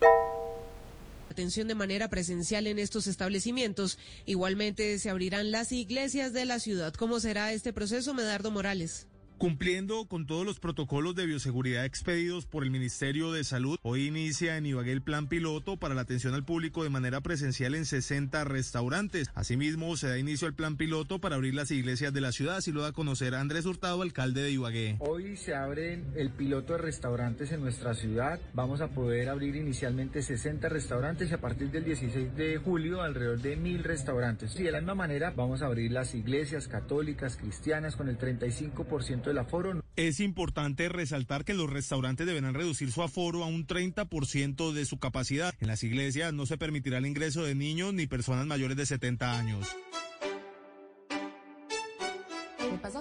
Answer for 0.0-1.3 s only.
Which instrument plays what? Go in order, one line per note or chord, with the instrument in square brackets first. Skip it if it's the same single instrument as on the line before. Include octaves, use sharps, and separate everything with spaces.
[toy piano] A#4 E5 G5 B5